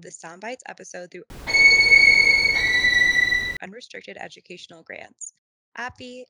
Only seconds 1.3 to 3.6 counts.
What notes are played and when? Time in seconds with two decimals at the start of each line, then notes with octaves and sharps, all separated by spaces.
1.51 C#7
2.58 B6